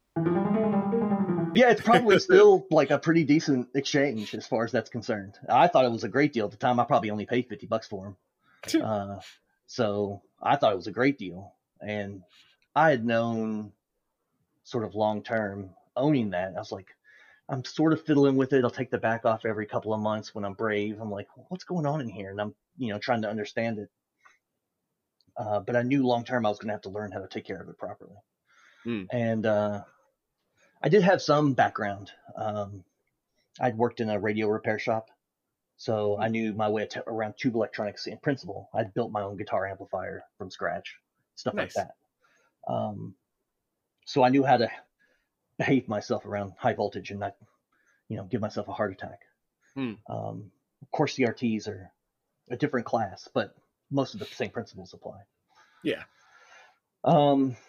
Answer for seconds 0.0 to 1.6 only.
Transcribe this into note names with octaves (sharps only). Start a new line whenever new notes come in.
E3
F3
G3
G#3
A3
G#3
G3
G3
A#3
G#3
G3
F#3
F3
E3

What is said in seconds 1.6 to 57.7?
Yeah, it's probably still like a pretty decent exchange as far as that's concerned. I thought it was a great deal at the time. I probably only paid 50 bucks for them. uh, so I thought it was a great deal. And I had known sort of long term owning that. I was like, I'm sort of fiddling with it. I'll take the back off every couple of months when I'm brave. I'm like, what's going on in here? And I'm, you know, trying to understand it. Uh, but I knew long term I was going to have to learn how to take care of it properly. Mm. And uh, I did have some background. Um, I'd worked in a radio repair shop, so. I knew my way t- around tube electronics in principle. I'd built my own guitar amplifier from scratch, stuff nice. like that. Um, so I knew how to behave myself around high voltage and not, you know, give myself a heart attack. Mm. Um, of course, CRTs are a different class, but most of the same principles apply. Yeah. Um,